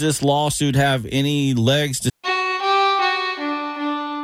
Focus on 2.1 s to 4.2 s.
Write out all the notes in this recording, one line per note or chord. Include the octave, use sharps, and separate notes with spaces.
F#4
G4
F#4
D4
D4